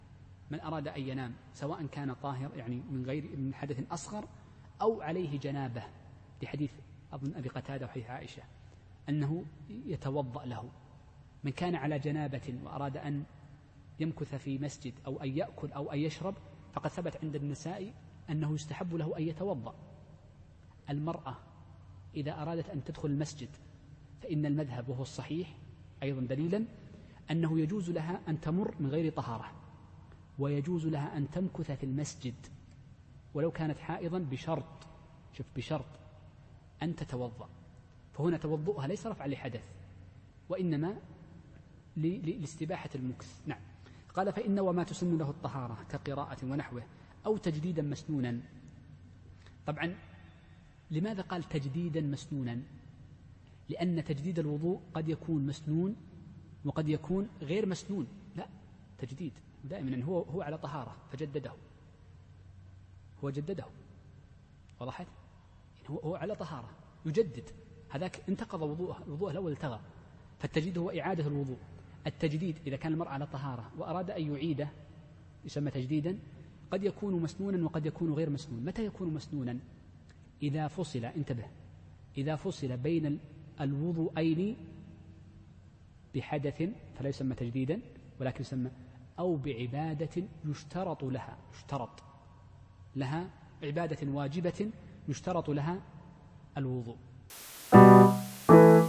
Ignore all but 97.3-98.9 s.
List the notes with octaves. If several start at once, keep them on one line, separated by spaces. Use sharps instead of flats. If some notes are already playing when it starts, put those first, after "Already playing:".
B2 G3 B3
E3 A3 E4 B4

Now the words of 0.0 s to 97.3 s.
من أراد أن ينام سواء كان طاهر يعني من غير من حدث أصغر أو عليه جنابة. لحديث أظن أبي قتادة وحديث عائشة أنه يتوضأ له من كان على جنابة وأراد أن يمكث في مسجد أو أن يأكل أو أن يشرب فقد ثبت عند النساء أنه يستحب له أن يتوضأ. المرأة إذا أرادت أن تدخل المسجد فإن المذهب وهو الصحيح أيضا دليلا أنه يجوز لها أن تمر من غير طهارة ويجوز لها أن تمكث في المسجد ولو كانت حائضا بشرط شوف بشرط أن تتوضأ. فهنا توضؤها ليس رفعا لحدث وإنما لاستباحة المكث نعم. قال فإن وما تسن له الطهارة كقراءة ونحوه أو تجديدا مسنونا. طبعا لماذا قال تجديدا مسنونا؟ لأن تجديد الوضوء قد يكون مسنون وقد يكون غير مسنون. لا تجديد. دائما هو هو على طهارة فجدده. هو جدده. وضحت هو, على طهارة يجدد. هذاك انتقض وضوءه الوضوء الأول التغى. فالتجديد هو إعادة الوضوء. التجديد إذا كان المرء على طهارة وأراد أن يعيده يسمى تجديدا قد يكون مسنونا وقد يكون غير مسنون. متى يكون مسنونا؟ إذا فصل انتبه. إذا فصل بين الوضوءين بحدث فلا يسمى تجديدا ولكن يسمى أو بعبادة يشترط لها يشترط لها عبادة واجبة يشترط لها الوضوء.